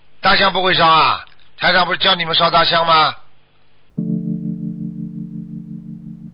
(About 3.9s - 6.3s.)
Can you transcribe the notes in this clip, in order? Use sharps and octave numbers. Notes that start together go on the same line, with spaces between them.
D3 F3 A3 D4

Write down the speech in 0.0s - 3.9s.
大香不会烧啊？台长不是教你们烧大香吗？